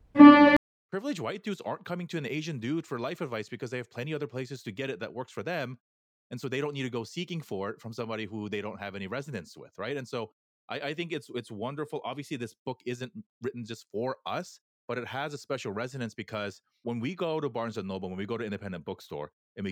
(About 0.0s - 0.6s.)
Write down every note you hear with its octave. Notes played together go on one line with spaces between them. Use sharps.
D4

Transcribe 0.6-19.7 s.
privileged white dudes aren't coming to an Asian dude for life advice because they have plenty other places to get it that works for them. And so they don't need to go seeking for it from somebody who they don't have any resonance with, right? And so I, I think it's it's wonderful. Obviously, this book isn't written just for us, but it has a special resonance because when we go to Barnes and Noble, when we go to independent bookstore, and we